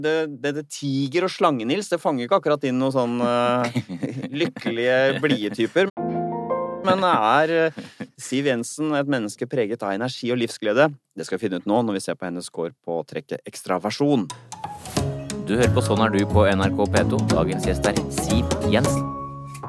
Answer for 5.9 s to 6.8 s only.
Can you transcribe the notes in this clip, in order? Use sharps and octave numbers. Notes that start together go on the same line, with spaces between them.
E2 E3 A3 F4 F5
F4 F5
A#4 A#5
C5 C6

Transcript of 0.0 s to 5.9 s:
Det, det, det Tiger og slange-Nils, det fanger ikke akkurat inn noen sånn uh, lykkelige, blide typer.